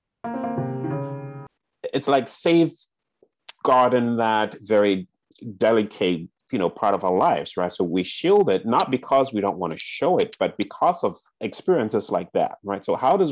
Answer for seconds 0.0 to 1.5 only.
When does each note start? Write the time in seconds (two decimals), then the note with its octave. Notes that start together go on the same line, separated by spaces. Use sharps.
0.24 A#3
0.34 C4
0.43 A#3
0.57 C3
0.84 D#3
0.90 C#3